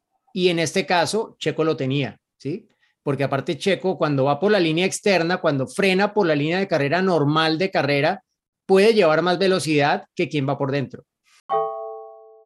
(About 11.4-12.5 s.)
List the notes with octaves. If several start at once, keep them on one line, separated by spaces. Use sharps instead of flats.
A4 E5 G5 C#6